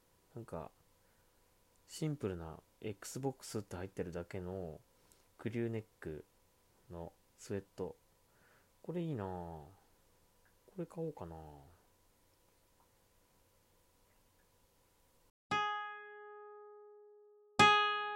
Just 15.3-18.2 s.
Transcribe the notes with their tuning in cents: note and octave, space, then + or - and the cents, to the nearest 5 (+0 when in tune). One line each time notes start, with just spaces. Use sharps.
G#4 +5
G#4 +5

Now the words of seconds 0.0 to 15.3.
なんか シンプルな Xbox って入ってるだけの クリューネックのスウェット。これいいな。これ買おうかな。